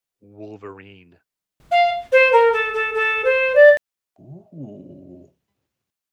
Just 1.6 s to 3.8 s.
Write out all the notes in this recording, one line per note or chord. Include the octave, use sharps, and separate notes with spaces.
F5
C5
A#4
A4
A4
A4
C5
D5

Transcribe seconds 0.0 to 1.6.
Wolverine.